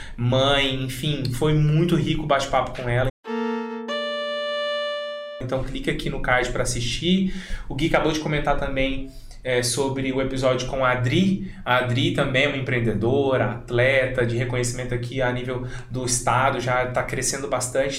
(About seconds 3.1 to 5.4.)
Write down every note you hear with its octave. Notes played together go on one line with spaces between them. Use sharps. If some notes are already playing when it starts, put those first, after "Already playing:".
A#3 A4
D5